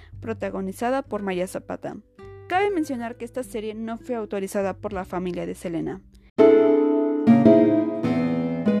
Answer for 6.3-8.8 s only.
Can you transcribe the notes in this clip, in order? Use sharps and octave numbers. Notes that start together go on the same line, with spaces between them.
C4 D4 E4 G#4 A4
C#3 A#3
D#4 E4 G#4 C5
E2 B3 C4
G#3 B4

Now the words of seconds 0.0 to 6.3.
protagonizada por Maya Zapata. Cabe mencionar que esta serie no fue autorizada por la familia de Selena